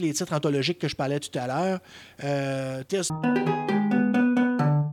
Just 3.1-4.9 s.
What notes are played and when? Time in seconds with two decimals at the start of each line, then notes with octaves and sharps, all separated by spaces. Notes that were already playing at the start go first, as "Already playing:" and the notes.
Already playing: D#3
3.24 B3
3.36 G4
3.46 D#3 G#4
3.69 G#3 G4
3.91 B3
4.14 B3
4.37 B3
4.59 D3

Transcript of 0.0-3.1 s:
les titres anthologiques que je parlais tout à l'heure, euh, Tales